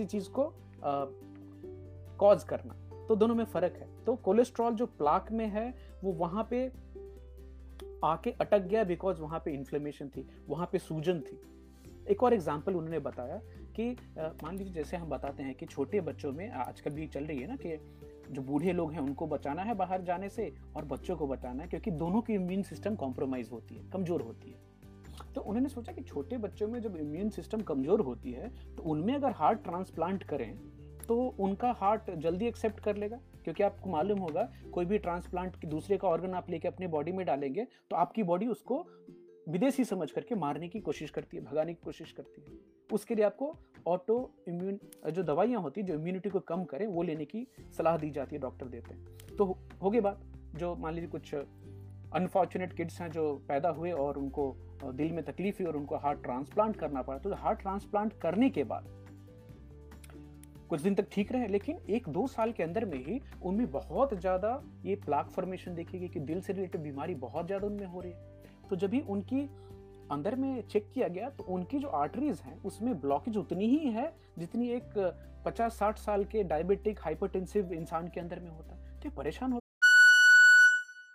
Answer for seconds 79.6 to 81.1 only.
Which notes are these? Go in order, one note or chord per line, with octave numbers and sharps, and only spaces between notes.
F#6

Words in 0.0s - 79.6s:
चीज़ को कॉज करना। तो दोनों में फ़र्क है। तो कोलेस्ट्रॉल जो प्लाक में है वो वहाँ पे आके अटक गया बिकॉज़ वहाँ पे इन्फ्लेमेशन थी, वहाँ पे सूजन थी। एक और एग्ज़ाम्पल उन्होंने बताया कि मान लीजिए जैसे हम बताते हैं कि छोटे बच्चों में आजकल भी चल रही है ना कि जो बूढ़े लोग हैं उनको बचाना है बाहर जाने से और बच्चों को बचाना है क्योंकि दोनों की इम्यून सिस्टम कॉम्प्रोमाइज होती है, कमज़ोर होती है। तो उन्होंने सोचा कि छोटे बच्चों में जब इम्यून सिस्टम कमज़ोर होती है तो उनमें अगर हार्ट ट्रांसप्लांट करें तो उनका हार्ट जल्दी एक्सेप्ट कर लेगा, क्योंकि आपको मालूम होगा, कोई भी ट्रांसप्लांट दूसरे का ऑर्गन आप लेके अपने बॉडी में डालेंगे तो आपकी बॉडी उसको विदेशी समझ करके मारने की कोशिश करती है, भगाने की कोशिश करती है। उसके लिए आपको ऑटो इम्यून जो दवाइयाँ होती है, जो इम्यूनिटी को कम करें, वो लेने की सलाह दी जाती है डॉक्टर देते हैं। तो हो गई बात, जो मान लीजिए कुछ अनफॉर्चुनेट किड्स हैं, जो पैदा हुए और उनको, दिल में तकलीफ़ हुई और उनको हार्ट ट्रांसप्लांट करना पड़ा तो हार्ट ट्रांसप्लांट करने के बाद कुछ दिन तक ठीक रहे, लेकिन एक दो साल के अंदर में ही उनमें बहुत ज़्यादा ये प्लाक फॉर्मेशन देखेगी कि दिल से रिलेटेड बीमारी बहुत ज़्यादा उनमें हो रही है। तो जब भी उनकी अंदर में चेक किया गया तो उनकी जो आर्टरीज हैं, उसमें ब्लॉकेज उतनी ही है जितनी एक 50-60 साल के डायबिटिक हाइपरटेंसिव इंसान के अंदर में होता है। तो ये परेशान हो